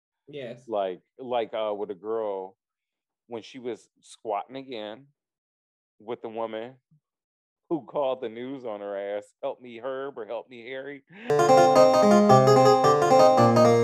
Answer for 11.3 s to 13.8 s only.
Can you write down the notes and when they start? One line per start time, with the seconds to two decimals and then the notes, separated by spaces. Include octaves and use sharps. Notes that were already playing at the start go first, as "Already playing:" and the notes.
Already playing: D3
11.39 F4
11.49 C4
11.58 F4
11.76 C4 D#4
11.94 D#4
12.03 G#3
12.11 F4
12.30 C3 G4
12.47 G#4
12.56 C4
12.65 G#4
12.84 D3 G4
13.02 F4
13.11 C4
13.19 D#4
13.38 A#2 D4
13.56 D#4
13.65 A#3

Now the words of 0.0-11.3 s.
Yes. Like like uh with a girl when she was squatting again with the woman who called the news on her ass, help me Herb or help me Harry.